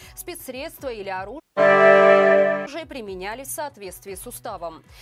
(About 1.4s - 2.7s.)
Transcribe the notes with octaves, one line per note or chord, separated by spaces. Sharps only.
D3 G3 D5 E5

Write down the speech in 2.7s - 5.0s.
применялись в соответствии с уставом.